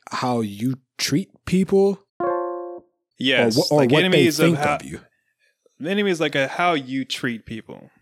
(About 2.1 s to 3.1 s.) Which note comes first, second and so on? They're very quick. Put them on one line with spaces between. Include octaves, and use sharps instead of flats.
F4 C#5 C5 A5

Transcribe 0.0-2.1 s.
how you treat people?